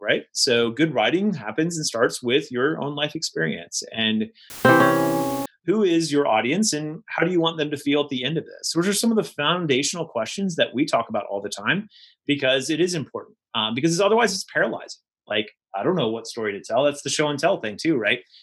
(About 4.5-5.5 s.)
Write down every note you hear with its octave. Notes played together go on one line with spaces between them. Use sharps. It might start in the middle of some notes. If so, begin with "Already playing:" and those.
C3 E3 C4
C#4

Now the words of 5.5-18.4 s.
who is your audience and how do you want them to feel at the end of this? Those are some of the foundational questions that we talk about all the time because it is important um, because otherwise it's paralyzing. Like i don't know what story to tell. That's the show and tell thing too right?